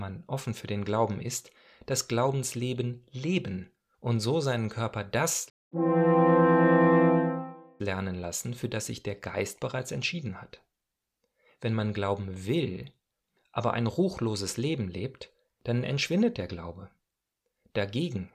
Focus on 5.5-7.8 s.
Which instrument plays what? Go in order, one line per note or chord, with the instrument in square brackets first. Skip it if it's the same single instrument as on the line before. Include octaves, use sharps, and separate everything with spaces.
[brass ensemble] E3 F3 C4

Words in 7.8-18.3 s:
lernen lassen, für das sich der Geist bereits entschieden hat. Wenn man glauben will, aber ein ruchloses Leben lebt, dann entschwindet der Glaube. Dagegen,